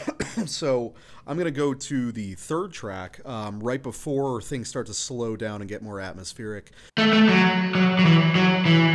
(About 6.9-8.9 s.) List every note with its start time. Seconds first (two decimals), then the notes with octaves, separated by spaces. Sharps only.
6.98 A3
7.13 A3
7.29 F#3
7.75 F#3
7.99 F#3
8.05 E3
8.35 F#3
8.66 E3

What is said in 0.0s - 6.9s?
so I'm going to go to the third track um, right before things start to slow down and get more atmospheric